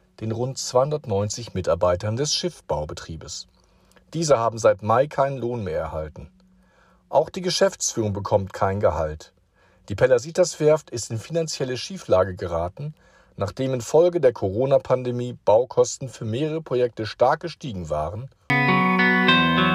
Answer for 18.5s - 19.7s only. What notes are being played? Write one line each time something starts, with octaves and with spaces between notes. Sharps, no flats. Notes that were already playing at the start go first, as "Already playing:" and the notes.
Already playing: C#3 B3
F#3
B3
E2 C5
F#3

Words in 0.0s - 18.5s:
den rund 290 Mitarbeitern des Schiffbaubetriebes. Diese haben seit Mai keinen Lohn mehr erhalten. Auch die Geschäftsführung bekommt kein Gehalt. Die Pellasitas Werft ist in finanzielle Schieflage geraten, nachdem infolge der Corona-Pandemie Baukosten für mehrere Projekte stark gestiegen waren